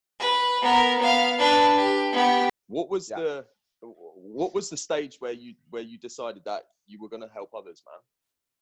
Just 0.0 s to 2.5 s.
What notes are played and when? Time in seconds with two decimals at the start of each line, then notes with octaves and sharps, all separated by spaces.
0.19 B4
0.61 B3 A#4
0.99 B3 F5
1.38 D4 B4
1.77 G4
2.12 B3 G4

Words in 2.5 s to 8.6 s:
What was yeah. the what was the stage where you where you decided that you were going to help others man?